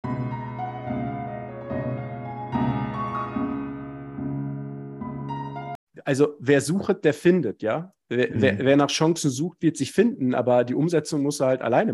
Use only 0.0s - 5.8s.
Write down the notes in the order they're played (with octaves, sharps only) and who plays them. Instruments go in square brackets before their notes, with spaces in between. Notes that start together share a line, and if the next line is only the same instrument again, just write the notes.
[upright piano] C#2 B2 B5
A#5
F#5
D#5
B2 F5
C#2
F5
D#5
C#5
C#5
C#2 B2 D#5
F5
G#5
C#2 B2 A#5
C#6
C#6
D#6
C#2 C#3
C#2 C#3
C#2 C#3 B5
A#5
F5